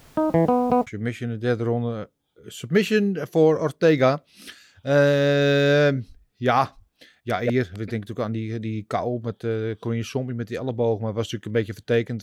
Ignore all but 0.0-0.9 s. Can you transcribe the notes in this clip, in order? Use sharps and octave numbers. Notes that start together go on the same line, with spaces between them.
D#4
E3
B3
B3